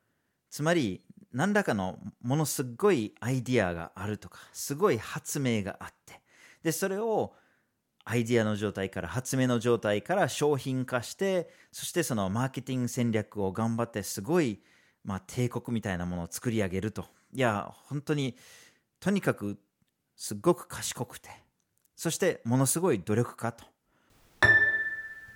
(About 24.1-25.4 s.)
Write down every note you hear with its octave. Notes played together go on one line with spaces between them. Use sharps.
A6